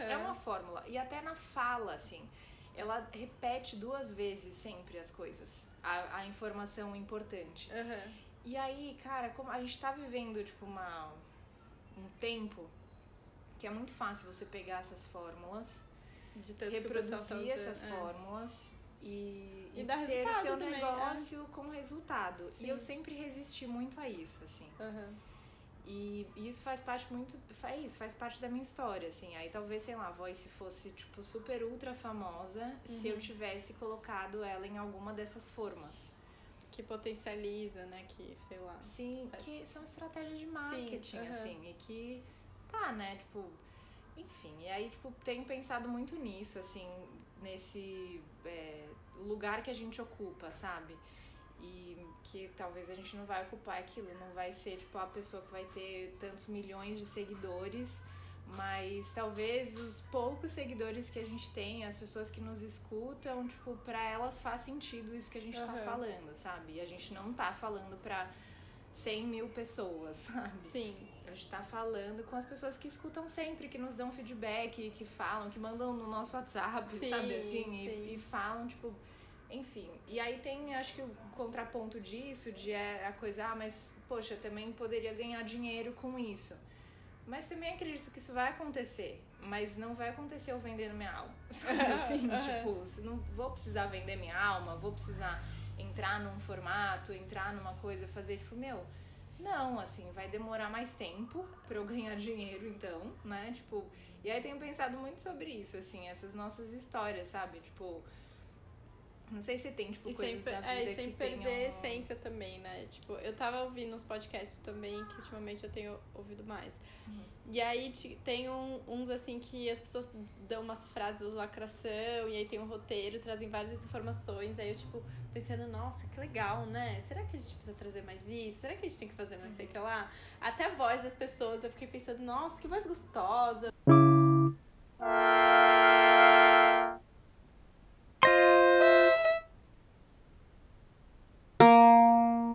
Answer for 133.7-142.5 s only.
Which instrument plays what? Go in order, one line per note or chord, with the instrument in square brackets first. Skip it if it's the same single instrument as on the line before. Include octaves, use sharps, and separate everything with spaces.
[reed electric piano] C#3 E4 D6
[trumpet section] A#3 F4 A4 E5 F5 G5
[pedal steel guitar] F4 D#5 C6 [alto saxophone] C5
[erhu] E5
[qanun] A#3